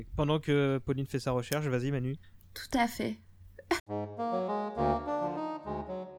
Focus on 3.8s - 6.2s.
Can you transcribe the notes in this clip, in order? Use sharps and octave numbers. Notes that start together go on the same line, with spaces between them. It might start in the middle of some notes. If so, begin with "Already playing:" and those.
G#2
A#3
F#3
G#3
D2 A#3
D4
D3 F3
D#4
D2 G#3
F#3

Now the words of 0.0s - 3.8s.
Pendant que Pauline fait sa recherche, vas-y Manu. Tout à fait.